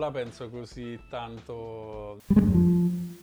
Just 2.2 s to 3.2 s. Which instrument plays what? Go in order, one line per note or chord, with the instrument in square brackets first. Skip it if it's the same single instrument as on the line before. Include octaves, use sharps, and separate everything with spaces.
[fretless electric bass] G3
G#3
G2
F#2
F3